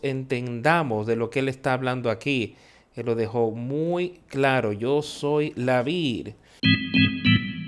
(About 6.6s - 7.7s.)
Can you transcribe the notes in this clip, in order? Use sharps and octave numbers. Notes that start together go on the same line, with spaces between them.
G#2 E3 G#3 C4
G#2 E3 G#3 C4
A2 E3 G3 B3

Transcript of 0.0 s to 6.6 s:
entendamos de lo que Él está hablando aquí. Él lo dejó muy claro. Yo soy la vid